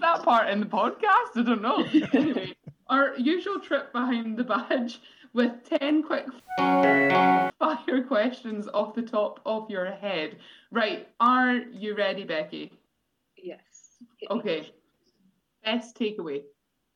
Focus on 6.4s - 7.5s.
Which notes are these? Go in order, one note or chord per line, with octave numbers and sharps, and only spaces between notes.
F#5
F#3 C#4
F#5
C#3 E5
F#3 C#4 F#5